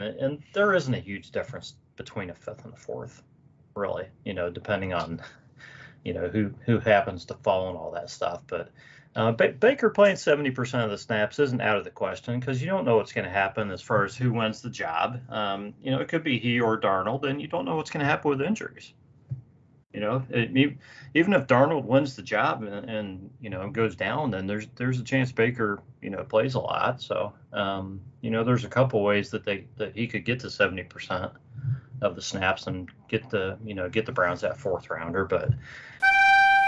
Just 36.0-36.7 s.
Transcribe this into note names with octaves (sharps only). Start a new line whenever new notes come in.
G5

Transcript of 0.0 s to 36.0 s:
And there isn't a huge difference between a fifth and a fourth, really, you know, depending on, you know, who, who happens to fall and all that stuff. But uh, ba- Baker playing 70% of the snaps isn't out of the question because you don't know what's going to happen as far as who wins the job. Um, you know, it could be he or Darnold, and you don't know what's going to happen with injuries. You know, it, even if Darnold wins the job and, and, you know goes down, then there's there's a chance Baker you know plays a lot. So um, you know, there's a couple ways that they that he could get to 70 percent of the snaps and get the you know get the Browns that fourth rounder, but